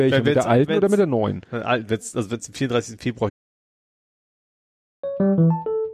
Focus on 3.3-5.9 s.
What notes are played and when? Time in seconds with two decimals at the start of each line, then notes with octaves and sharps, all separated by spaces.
5.03 C#5
5.20 G3
5.38 E3
5.50 A5
5.66 A4